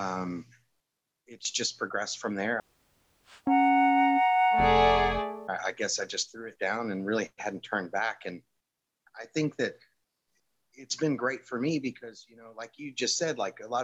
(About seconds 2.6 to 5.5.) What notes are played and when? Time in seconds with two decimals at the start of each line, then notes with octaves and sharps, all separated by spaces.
3.47 C#4 F#5 A#5
4.59 F1 A3 G#4 D5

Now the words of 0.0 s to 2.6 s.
um, it's just progressed from there.